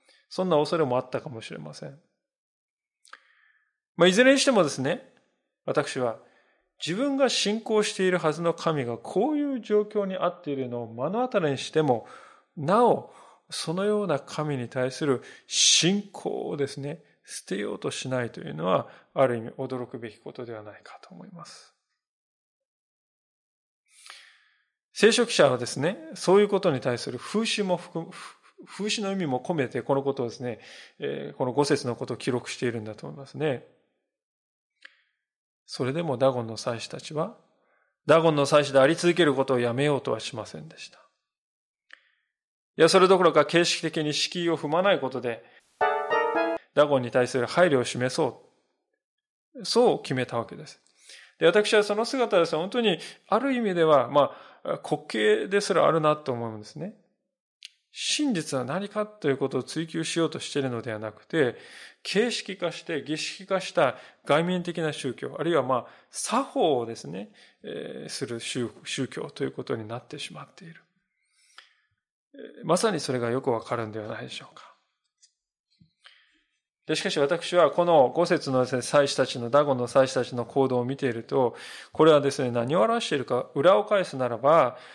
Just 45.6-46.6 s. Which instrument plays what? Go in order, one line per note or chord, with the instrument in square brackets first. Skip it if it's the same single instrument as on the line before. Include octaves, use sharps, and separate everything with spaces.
[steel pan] G#4 A4 D5 E5 F#5 A5
A4 A#4 D5 D#5 A#5
E4 F5 G#5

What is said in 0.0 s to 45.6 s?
そんな恐れもあったかもしれません。まあ、いずれにしてもですね、私は自分が信仰しているはずの神がこういう状況にあっているのを目の当たりにしても、なお、そのような神に対する信仰をですね、捨てようとしないというのは、ある意味驚くべきことではないかと思います。聖書記者はですね、そういうことに対する風刺も含む、風刺の意味も込めてこのことをですね、この五節のことを記録しているんだと思いますね。それでもダゴンの祭司たちは、ダゴンの祭司であり続けることをやめようとはしませんでした。いや、それどころか形式的に敷居を踏まないことで、